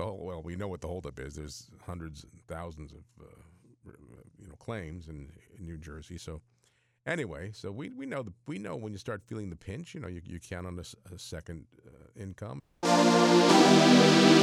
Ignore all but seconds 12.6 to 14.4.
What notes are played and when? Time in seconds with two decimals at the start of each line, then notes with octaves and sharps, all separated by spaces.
12.83 F3 A#3 D4 F4
13.48 D#3 G3 B3 E4 G4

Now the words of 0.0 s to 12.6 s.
whole, well, we know what the holdup is. There's hundreds and thousands of, uh, you know, claims in, in New Jersey. So anyway, so we, we know the, we know when you start feeling the pinch, you know, you, you count on a second uh, income